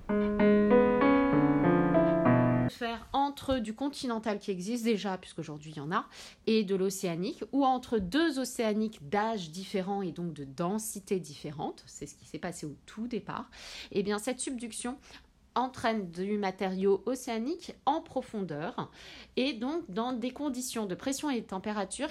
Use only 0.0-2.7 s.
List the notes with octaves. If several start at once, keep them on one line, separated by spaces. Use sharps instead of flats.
G#3
G#3
B3
C#4
D3
F3
E4
B2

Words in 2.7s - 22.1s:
faire entre du continental qui existe déjà, puisqu'aujourd'hui il y en a, et de l'océanique, ou entre deux océaniques d'âge différents et donc de densité différente, c'est ce qui s'est passé au tout départ, et eh bien cette subduction entraîne du matériau océanique en profondeur et donc dans des conditions de pression et de température